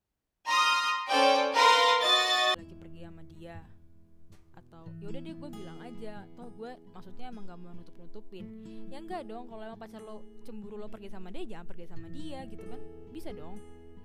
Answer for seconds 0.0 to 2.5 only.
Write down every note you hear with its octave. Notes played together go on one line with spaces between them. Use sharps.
A#5 C6 D#6 F6
C#4 A4 C5 D5 G5
A#4 B4 F5 A#5 C6
F#4 D#5 A6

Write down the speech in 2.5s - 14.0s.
lagi pergi sama dia. Atau ya udah deh gue bilang aja. Toh gue maksudnya emang gak mau nutup nutupin ya enggak dong kalau emang pacar lo cemburu lo pergi sama dia jangan pergi sama dia gitu kan. Bisa dong.